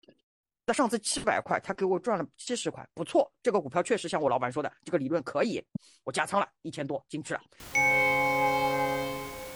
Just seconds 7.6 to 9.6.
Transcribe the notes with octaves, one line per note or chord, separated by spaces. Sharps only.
C#3 C5 G#5 C#7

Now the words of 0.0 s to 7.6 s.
那上次七百块，他给我赚了七十块，不错。这个股票确实像我老板说的，这个理论可以。我加仓了一千多进去了，